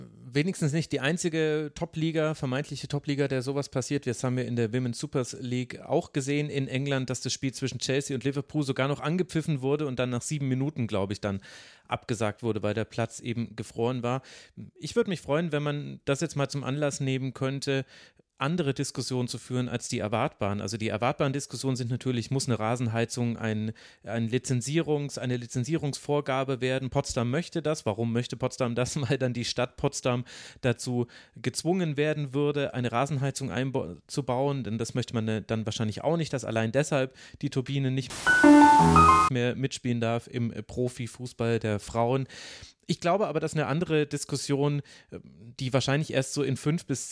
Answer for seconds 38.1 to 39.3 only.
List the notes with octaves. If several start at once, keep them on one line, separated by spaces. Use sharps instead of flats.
F#6
D4
A5
E2
D#6
C6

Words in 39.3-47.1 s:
mehr mitspielen darf im Profifußball der Frauen. Ich glaube aber, dass eine andere Diskussion, ähm, die wahrscheinlich erst so in fünf bis